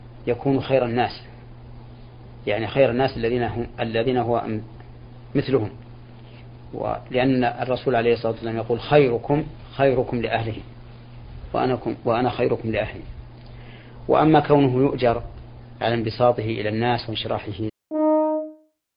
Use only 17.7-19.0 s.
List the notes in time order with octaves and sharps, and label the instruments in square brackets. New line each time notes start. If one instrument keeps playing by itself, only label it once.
[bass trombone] D#4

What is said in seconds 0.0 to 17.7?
يكون خير الناس يعني خير الناس الذين هم الذين هو مثلهم ولأن الرسول عليه الصلاة والسلام يقول خيركم خيركم لأهله وأنا وأنا خيركم لأهلي وأما كونه يؤجر على انبساطه إلى الناس وانشراحه